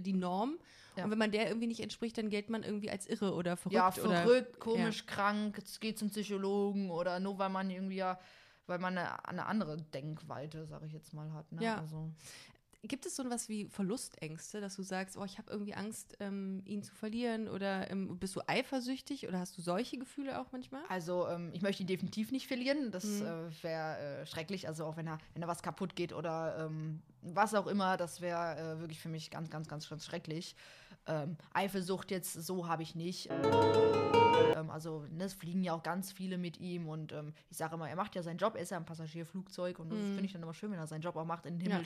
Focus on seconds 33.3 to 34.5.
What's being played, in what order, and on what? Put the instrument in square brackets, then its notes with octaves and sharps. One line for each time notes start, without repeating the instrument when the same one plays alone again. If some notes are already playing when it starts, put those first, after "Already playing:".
Already playing: [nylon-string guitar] D#2 C#3 E3
A4
A#4
A4
A4
G#4
A#4
C#3 E3 B4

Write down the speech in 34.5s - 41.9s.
Ähm, also, ne, es fliegen ja auch ganz viele mit ihm und ich sage immer, er macht ja seinen Job, er ist ja ein Passagierflugzeug und das finde ich dann immer schön, wenn er seinen Job auch macht, in den Himmel Ja.